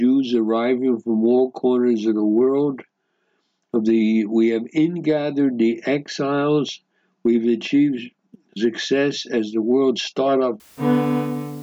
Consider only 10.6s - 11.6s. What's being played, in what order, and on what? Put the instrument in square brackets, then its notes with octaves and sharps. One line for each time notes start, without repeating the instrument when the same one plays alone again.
[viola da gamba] D3 [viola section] B3